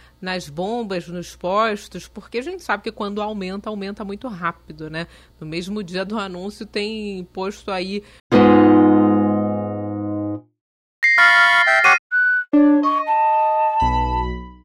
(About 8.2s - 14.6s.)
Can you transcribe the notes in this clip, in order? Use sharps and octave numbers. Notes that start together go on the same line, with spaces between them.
G#2 D3 G#3 B3 D#4 F4
A#6 C7
F5 B5 C#6 F6 A6
E5 G5
G4 C#5 F#5 C7 D#7
F#6
D4 C#5
D#5 C#6
A5
B1 B5